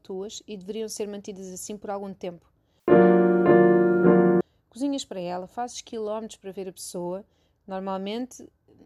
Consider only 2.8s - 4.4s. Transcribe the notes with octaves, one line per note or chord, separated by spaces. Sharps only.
F#3 A#3 D4 F4
F#3 A#3 D4 F4
F#3 A#3 D4 F4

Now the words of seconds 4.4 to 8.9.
Cozinhas para ela, fazes quilómetros para ver a pessoa, normalmente